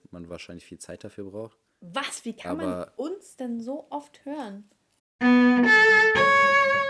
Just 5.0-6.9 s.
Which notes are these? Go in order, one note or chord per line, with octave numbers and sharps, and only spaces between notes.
B3
A4
C#5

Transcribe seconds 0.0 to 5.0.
man wahrscheinlich viel Zeit dafür braucht. Was? Wie kann Aber, man uns denn so oft hören?